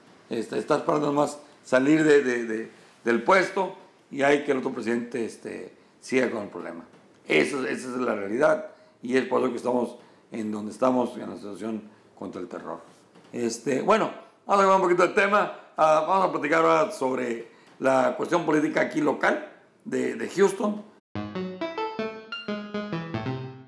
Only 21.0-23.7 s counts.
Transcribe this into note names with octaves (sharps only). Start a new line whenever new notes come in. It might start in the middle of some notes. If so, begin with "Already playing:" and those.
G#2
F#3
E4
A4
A3
F6
G#3
G#3
E3
A2
C3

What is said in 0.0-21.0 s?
Este, está esperando más salir de, del puesto y hay que el otro presidente este, siga con el problema. Eso, esa es la realidad y es por eso que estamos en donde estamos en la situación contra el terror. Este, bueno, vamos a hablar un poquito del tema. Ah, vamos a platicar ahora sobre la cuestión política aquí local de, Houston,